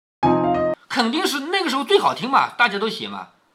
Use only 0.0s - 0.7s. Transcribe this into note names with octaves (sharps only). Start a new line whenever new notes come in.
C3 F3 C4 D#4 G#5
F5
D#5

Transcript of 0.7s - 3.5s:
肯定是那个时候最好听嘛，大家都写嘛，